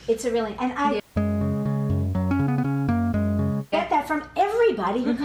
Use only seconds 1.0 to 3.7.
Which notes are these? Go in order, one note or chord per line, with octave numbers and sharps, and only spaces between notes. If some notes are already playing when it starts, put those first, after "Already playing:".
F#2 G#3
C#3
C#3
F#2
F#2 F#3
C#4
C#3
B3
B3
C#3 C#4
F#2 A#3
F#2 G#3
C#3